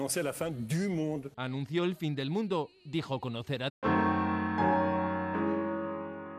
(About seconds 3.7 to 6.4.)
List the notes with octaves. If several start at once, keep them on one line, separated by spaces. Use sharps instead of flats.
F#2 D#3 A3 C4
F#2 D#3 F#3 C#4 G#5
E3 G#3 C#4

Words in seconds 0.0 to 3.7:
la fin du monde. Anunció el fin del mundo, dijo conocer a